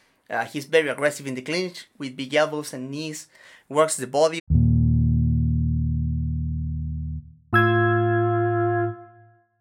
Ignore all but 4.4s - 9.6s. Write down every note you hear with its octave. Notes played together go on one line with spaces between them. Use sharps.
D#2 A#2
A2 F4 E6 G#6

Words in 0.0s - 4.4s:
Uh, he's very aggressive in the clinch with big elbows and knees, works the body